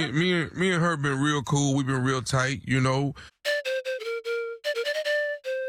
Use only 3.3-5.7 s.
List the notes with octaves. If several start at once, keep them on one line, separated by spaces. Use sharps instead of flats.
D5
C5
C5
A4
A#4
A#4
D5
A#4
D5
D#5
D5
C5